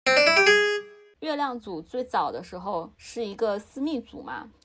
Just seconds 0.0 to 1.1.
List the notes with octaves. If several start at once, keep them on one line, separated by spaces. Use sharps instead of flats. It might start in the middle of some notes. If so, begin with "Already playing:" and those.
C4
D4
E4
G4
G#4